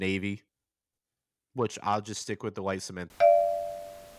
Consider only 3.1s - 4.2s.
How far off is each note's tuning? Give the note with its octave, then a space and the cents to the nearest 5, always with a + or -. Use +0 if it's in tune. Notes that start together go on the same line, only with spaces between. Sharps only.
D5 +0 F5 -45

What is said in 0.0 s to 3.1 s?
navy. Which I'll just stick with the white cement